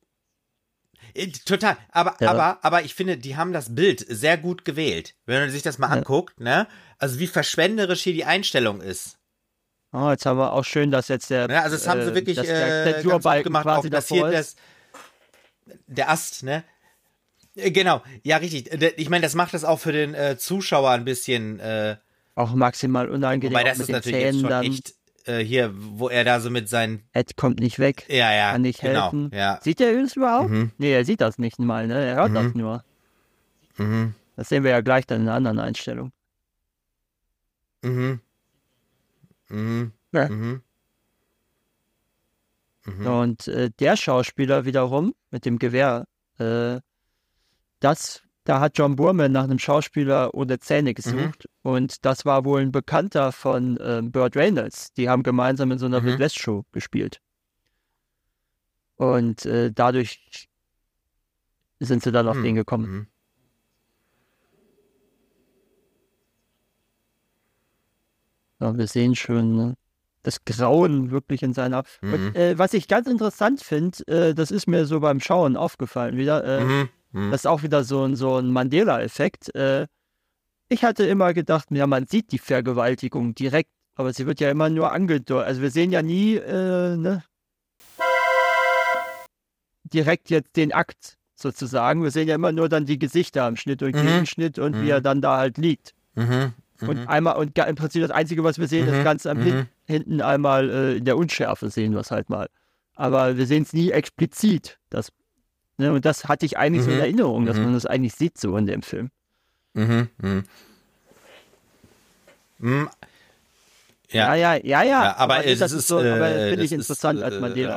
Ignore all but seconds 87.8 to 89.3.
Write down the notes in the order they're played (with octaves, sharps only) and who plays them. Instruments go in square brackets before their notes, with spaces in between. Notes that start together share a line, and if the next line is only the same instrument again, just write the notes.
[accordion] C5 E5 F5 B5 C6